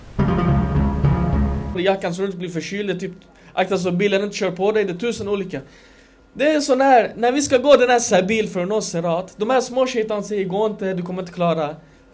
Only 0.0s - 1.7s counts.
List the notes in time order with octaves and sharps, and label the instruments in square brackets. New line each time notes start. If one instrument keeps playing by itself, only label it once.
[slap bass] F2 C#3 G3
F3
F3
C#2 C#3
C#2 C#3
C#2 C#3 F3
C#2 C#3